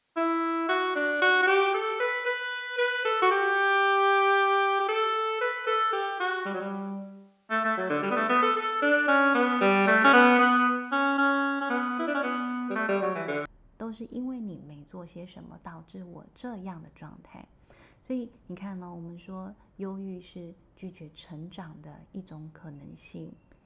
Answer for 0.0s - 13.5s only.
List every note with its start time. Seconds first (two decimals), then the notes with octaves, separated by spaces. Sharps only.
0.16 E4
0.69 F#4
0.95 D4
1.22 F#4
1.42 F#4
1.47 G4
1.74 A4
2.00 B4
2.26 B4
2.78 B4
3.05 A4
3.22 F#4
3.31 G4
4.80 G4
4.88 A4
5.41 B4
5.67 A4
5.93 G4
6.19 F#4
6.45 G3
6.54 F#3
6.60 G3
7.50 A3
7.64 A3
7.77 F#3
7.89 D3
8.03 G3
8.10 B3
8.16 A3
8.29 B3
8.42 A4
8.56 A4
8.82 D4
9.08 C#4
9.34 B3
9.61 G3
9.87 A3
10.04 C#4
10.13 B3
10.39 B3
10.92 C#4
11.18 C#4
11.60 C#4
11.70 B3
11.98 E4
12.07 D4
12.15 C#4
12.23 B3
12.70 G3
12.75 A3
12.88 G3
13.02 F#3
13.14 E3
13.28 D3